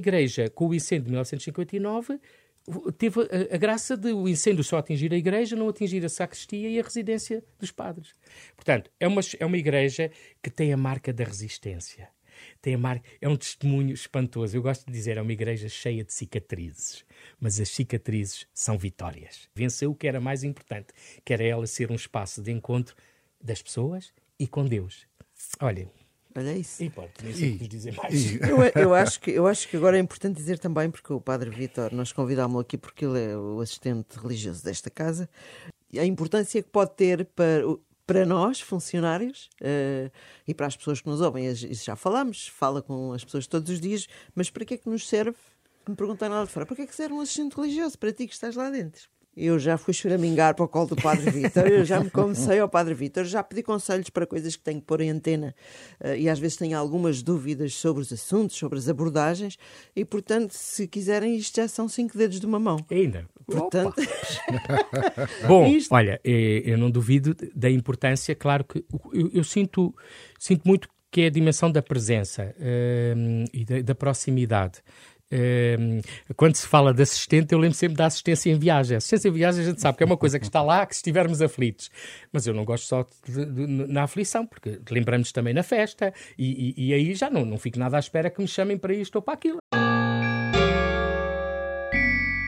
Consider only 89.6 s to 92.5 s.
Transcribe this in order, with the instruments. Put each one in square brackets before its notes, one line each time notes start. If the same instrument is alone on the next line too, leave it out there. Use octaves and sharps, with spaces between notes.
[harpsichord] A#1 [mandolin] D5 [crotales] D6 G#6
[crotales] G#6 D7
[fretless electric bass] C#2 E3 F#3 [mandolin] F4 A4 C#5 [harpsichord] G4
[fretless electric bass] F#1 B3 C#4 [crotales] B6 C#7 D7